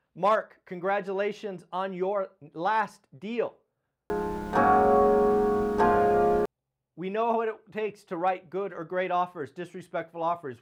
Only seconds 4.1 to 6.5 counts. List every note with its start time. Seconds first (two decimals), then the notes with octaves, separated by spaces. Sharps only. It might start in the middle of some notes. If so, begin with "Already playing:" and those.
Already playing: G#2 F3
4.53 G#2 F#3 A#3 C#4
5.78 G#2 F3 A#3 F4